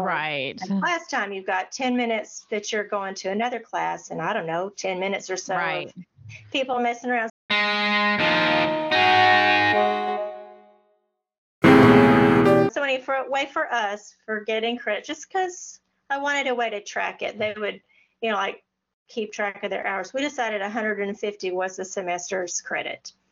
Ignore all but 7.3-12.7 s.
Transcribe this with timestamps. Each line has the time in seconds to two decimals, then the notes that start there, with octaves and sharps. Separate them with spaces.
7.51 G#3
8.19 D#2 F3 D#4
8.92 D#4 F#4 G#4
9.71 G#3 F#4
11.64 C#2 A2 C3 E3 C4 G#4
11.83 B2 E3 C#4
12.45 G4 D5